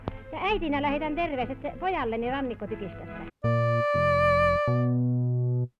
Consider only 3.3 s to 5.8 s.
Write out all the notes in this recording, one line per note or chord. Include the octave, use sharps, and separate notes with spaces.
A#2 D5
F1
B2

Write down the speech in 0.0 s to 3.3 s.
Ja äitinä lähetän terveiset pojalleni rannikkotykistöstä.